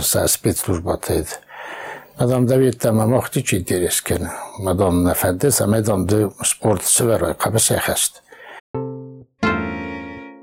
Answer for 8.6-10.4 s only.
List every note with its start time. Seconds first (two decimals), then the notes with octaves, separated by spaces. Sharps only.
8.74 C3 A4
9.43 E2 G2 A3 C#4 F4 A4 A#4 C5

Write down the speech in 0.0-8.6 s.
سه سپیت توش باتید bitti ama mahti için tirisken. Madam nefendi se medam de sport sever kapısı hast.